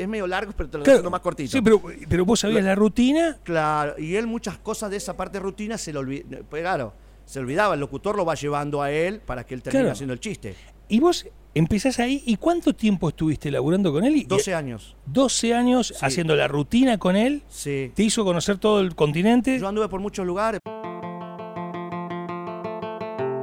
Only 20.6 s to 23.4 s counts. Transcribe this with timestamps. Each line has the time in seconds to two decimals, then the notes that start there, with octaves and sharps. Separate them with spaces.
20.66 A3
20.84 F3
21.03 F3
21.21 A3
21.39 A3
21.56 F3
21.74 F3
21.92 F3
22.10 F3
22.29 F3
22.47 A3
22.64 A3
22.82 A3
23.01 A3
23.18 C3